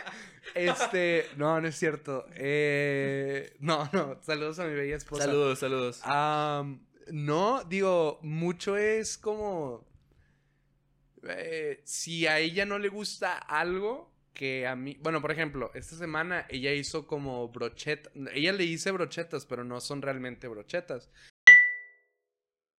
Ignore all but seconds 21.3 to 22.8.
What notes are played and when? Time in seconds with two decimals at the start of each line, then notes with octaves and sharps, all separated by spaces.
21.47 B6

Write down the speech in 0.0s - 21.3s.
Este, no, no es cierto. Eh, no, no. Saludos a mi bella esposa. saludos. Am, no, digo, mucho es como. Eh, si a ella no le gusta algo que a mí. Bueno, por ejemplo, esta semana ella hizo como brocheta. Ella le hice brochetas, pero no son realmente brochetas.